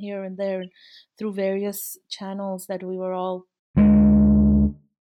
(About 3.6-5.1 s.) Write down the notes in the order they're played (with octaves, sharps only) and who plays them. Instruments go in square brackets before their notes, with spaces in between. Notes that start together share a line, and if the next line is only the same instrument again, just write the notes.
[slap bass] D2 G#3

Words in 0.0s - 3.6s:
here and there through various channels that we were all